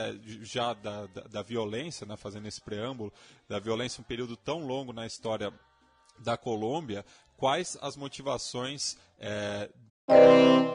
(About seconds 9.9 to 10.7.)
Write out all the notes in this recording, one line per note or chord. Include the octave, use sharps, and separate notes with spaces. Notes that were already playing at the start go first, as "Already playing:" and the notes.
C3 E3 C4 B4 D5 D#5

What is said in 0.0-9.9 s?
já da, da, da, violência, né, fazendo esse preâmbulo, da violência um período tão longo na história da Colômbia, quais as motivações é,